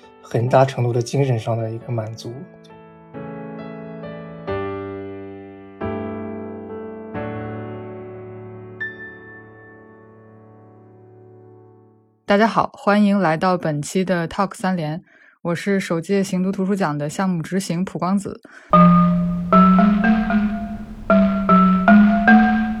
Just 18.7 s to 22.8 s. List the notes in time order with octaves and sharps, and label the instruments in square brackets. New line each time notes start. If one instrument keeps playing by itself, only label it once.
[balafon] F3
F#3
G#3
A3
G#3
G3
F#3
G#3
A3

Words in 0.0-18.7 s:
很大程度的精神上的一个满足。大家好，欢迎来到本期的 Talk 三联，我是首届行读图书奖的项目执行蒲光子。